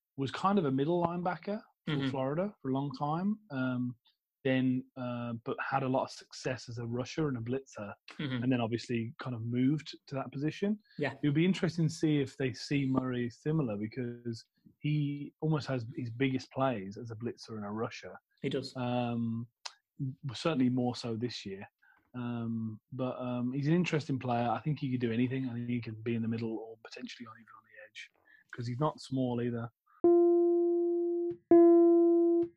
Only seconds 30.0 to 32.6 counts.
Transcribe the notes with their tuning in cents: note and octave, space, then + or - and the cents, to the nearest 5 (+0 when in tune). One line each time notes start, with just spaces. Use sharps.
F4 -20
F4 -45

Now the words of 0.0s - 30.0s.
was kind of a middle linebacker for Mhm. Florida for a long time. Um, then, uh, but had a lot of success as a rusher and a blitzer, Mhm. and then obviously kind of moved to that position. Yeah. it would be interesting to see if they see Murray similar because he almost has his biggest plays as a blitzer and a rusher. He does. Um, certainly more so this year. Um, but um, he's an interesting player. I think he could do anything. I think he can be in the middle or potentially on even on the edge because he's not small either.